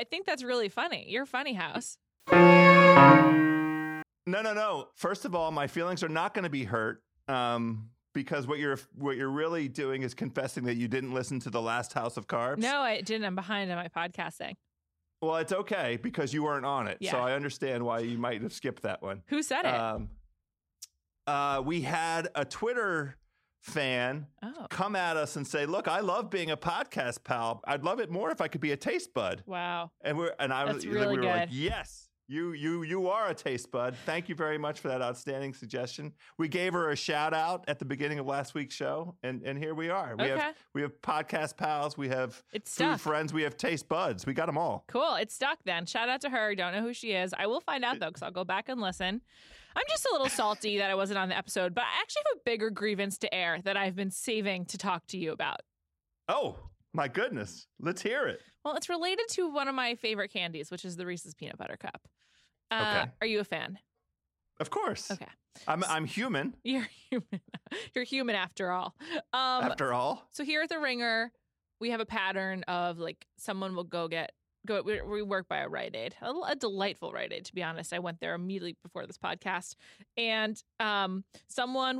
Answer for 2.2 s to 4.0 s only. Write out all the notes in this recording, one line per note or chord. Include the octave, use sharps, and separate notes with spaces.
F3 C#5
C#3
D#3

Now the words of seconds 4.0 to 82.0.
no, no, no. First of all, my feelings are not going to be hurt. Um, because what you're what you're really doing is confessing that you didn't listen to the last House of Carbs. No, I didn't. I'm behind on my podcasting. Well, it's okay because you weren't on it, Yeah. so I understand why you might have skipped that one. Who said it? Um, uh, we had a Twitter fan oh, come at us and say, "Look, I love being a podcast pal. I'd love it more if I could be a taste bud." wow. And we're and I was That's we really were like, "Yes, you you you are a taste bud. Thank you very much for that outstanding suggestion." We gave her a shout out at the beginning of last week's show, and and here we are. We Okay. have we have podcast pals, we have It's food stuck. friends, we have taste buds. We got them all. Cool. It's stuck then. Shout out to her. Don't know who she is. I will find out though, because I'll go back and listen. I'm just a little salty that I wasn't on the episode, but I actually have a bigger grievance to air that I've been saving to talk to you about. Oh my goodness, let's hear it. Well, it's related to one of my favorite candies, which is the Reese's Peanut Butter Cup. Uh, Okay. Are you a fan? Of course. Okay. I'm I'm human You're human. You're human after all. Um, after all. So here at the Ringer, we have a pattern of like someone will go get go. We, we work by a Rite Aid, a, a delightful Rite Aid. To be honest, I went there immediately before this podcast, and um, someone